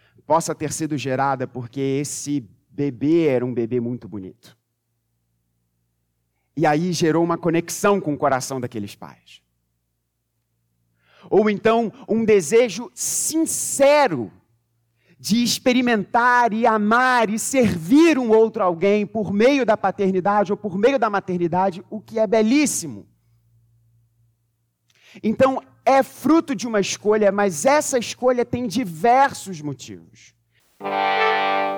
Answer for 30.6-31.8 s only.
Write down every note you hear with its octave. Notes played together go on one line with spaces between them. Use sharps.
G2 D3 G3
A4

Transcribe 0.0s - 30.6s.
possa ter sido gerada porque esse bebê era um bebê muito bonito. E aí gerou uma conexão com o coração daqueles pais. Ou então um desejo sincero de experimentar e amar e servir um outro alguém por meio da paternidade ou por meio da maternidade, o que é belíssimo. Então, é fruto de uma escolha, mas essa escolha tem diversos motivos.